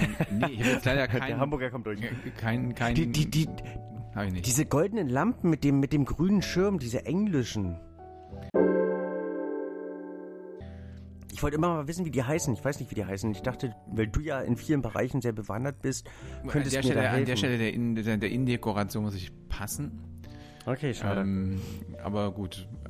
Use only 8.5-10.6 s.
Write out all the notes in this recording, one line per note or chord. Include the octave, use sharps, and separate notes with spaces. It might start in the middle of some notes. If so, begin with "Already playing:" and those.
F#3 D4 E4 G4 A4 C5